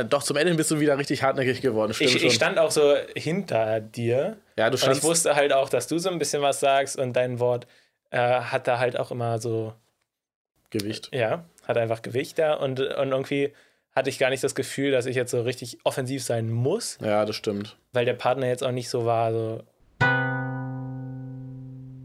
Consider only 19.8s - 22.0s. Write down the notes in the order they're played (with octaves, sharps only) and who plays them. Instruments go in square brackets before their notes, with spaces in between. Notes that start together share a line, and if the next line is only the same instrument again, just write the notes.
[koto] C3 B3 B4